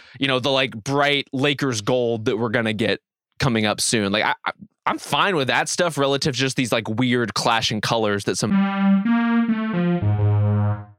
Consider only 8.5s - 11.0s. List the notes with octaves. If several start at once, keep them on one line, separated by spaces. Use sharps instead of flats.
G3
A#3
A3
F3
G#2
G#2